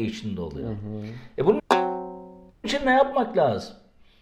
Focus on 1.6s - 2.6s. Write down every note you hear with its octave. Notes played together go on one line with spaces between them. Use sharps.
F#3 C4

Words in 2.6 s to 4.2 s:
için ne yapmak lazım?